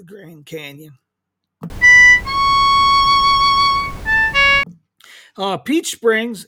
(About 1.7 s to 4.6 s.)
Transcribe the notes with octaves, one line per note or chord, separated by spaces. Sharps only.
B5
C#6
A5
C#5